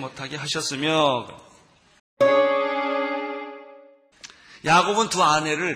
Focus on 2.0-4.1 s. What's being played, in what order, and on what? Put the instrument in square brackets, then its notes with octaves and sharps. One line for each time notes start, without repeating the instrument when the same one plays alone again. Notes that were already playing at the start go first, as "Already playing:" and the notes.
[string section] C#4 D4 G#4 [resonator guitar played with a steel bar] C#5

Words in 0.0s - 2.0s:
못하게 하셨으며